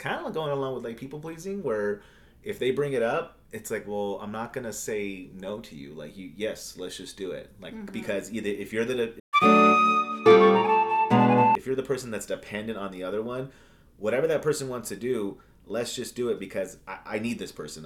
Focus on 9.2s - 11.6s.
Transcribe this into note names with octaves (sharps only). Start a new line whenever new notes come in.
D6
F#3 A3 D4 D#6
G3 C4 F4 A4 D6
C#6
A#5
G#5
A5
A5
B2 G#3 B3 D4 A#5
A5
G#5
A5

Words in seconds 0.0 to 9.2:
kind of like going along with like people pleasing where if they bring it up it's like well i'm not gonna say no to you. Like you yes let's just do it. Like because either if you're the